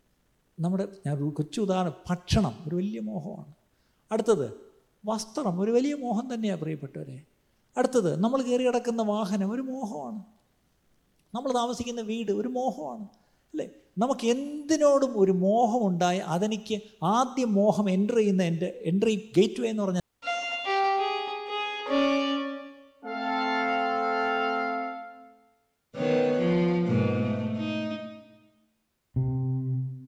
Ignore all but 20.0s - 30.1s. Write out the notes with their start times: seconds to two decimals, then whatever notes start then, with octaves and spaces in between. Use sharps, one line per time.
20.24 F5
20.65 G4
20.98 G#4
21.48 G#4
21.87 C#4 D5
23.05 A3 C4 A4 F5
25.96 D#3 B3 C#5
26.37 F3
26.87 G#2 B2 A#3
27.22 A3
27.56 D#4
29.16 C3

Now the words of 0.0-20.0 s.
നമ്മുടെ ഞാൻ കൊച്ചു ഉദാഹരണം ഭക്ഷണം ഒരു വലിയ മോഹമാണ്. അടുത്തത് വസ്ത്രം ഒരു വലിയ മോഹം തന്നെയാണ് പ്രിയപ്പെട്ടവരെ. അടുത്തത് നമ്മൾ കയറി കിടക്കുന്ന വാഹനം ഒരു മോഹമാണ്. നമ്മൾ താമസിക്കുന്ന വീട് ഒരു മോഹമാണ്. അല്ലേ? നമുക്ക് എന്തിനോടും ഒരു മോഹമുണ്ടായി അതെനിക്ക് ആദ്യം മോഹം എന്റർ ചെയ്യുന്ന എന്റെ എൻട്രി ഗേറ്റ് വേ എന്ന് പറഞ്ഞാൽ